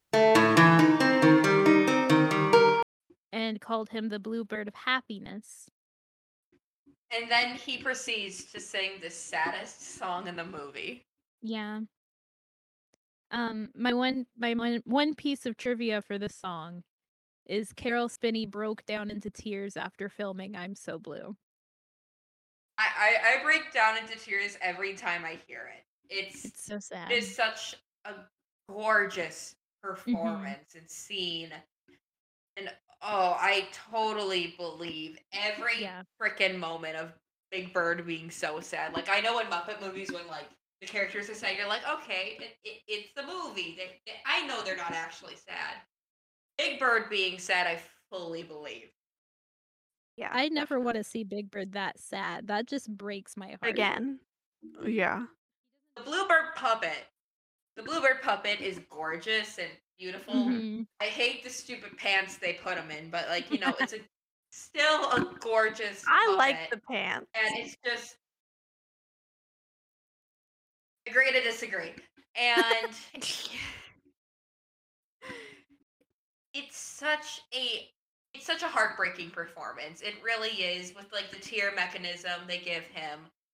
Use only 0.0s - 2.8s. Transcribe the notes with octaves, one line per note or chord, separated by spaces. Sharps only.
A3
A2
E3
D#4
C4
D#3
G3
D#4
C4
D#3
G3
A#4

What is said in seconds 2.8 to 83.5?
and called him the Bluebird of Happiness. And then he proceeds to sing the saddest song in the movie. Yeah. Um, my one my one one piece of trivia for this song is Caroll Spinney broke down into tears after filming "I'm So Blue." I, I, I break down into tears every time I hear it. It's It's so sad. it is such a gorgeous mm-hmm. performance and scene. And oh, I totally believe every Yeah. freaking moment of Big Bird being so sad. Like I know in Muppet movies when like the characters are sad, you're like, okay, it, it, it's the movie. They, they- I know they're not actually sad. Big Bird being sad, I fully believe. Yeah. I never want to see Big Bird that sad. That just breaks my heart. again. Yeah. The Bluebird puppet. The Bluebird puppet is gorgeous and beautiful. Mhm. I hate the stupid pants they put him in, but like you know, it's a still a gorgeous. I like the pants. and it's just agree to disagree, and it's such a it's such a heartbreaking performance. It really is with like the tear mechanism they give him.